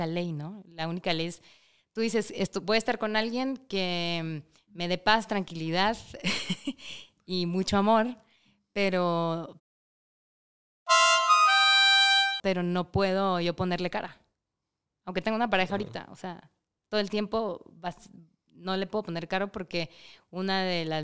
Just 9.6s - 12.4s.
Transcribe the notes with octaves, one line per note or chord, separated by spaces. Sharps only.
E5 F5 C6
D#6
G5